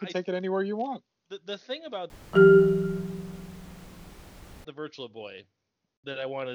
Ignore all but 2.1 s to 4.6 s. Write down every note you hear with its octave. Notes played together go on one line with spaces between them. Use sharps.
E3 F#3 G4 F6